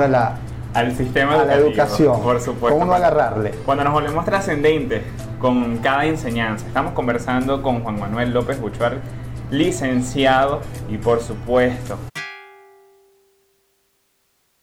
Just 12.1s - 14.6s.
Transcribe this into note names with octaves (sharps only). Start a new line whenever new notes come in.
G4 F5 F#5 G#5